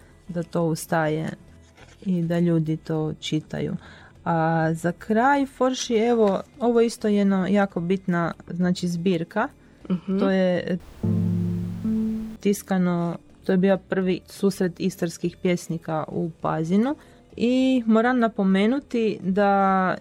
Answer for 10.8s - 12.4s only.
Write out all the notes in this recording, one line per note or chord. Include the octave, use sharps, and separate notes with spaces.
G#2 F3 A3
A3